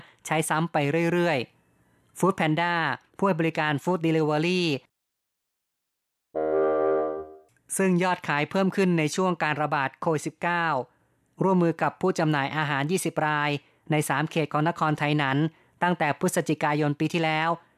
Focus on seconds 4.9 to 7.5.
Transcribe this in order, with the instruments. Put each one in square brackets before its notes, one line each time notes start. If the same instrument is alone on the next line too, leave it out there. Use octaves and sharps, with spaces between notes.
[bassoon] D#2
[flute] G4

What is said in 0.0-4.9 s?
ใช้ซ้ำไป เรื่อยๆ Food Panda ผู้ให้บริการ Food Delivery